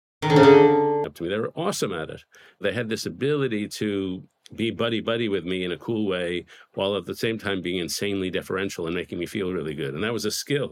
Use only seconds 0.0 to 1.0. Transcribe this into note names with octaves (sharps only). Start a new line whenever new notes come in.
D#3
D3
C#3
D3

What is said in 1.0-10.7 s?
up to me. They were awesome at it. They had this ability to be buddy buddy with me in a cool way while at the same time being insanely deferential and making me feel really good. And that was a skill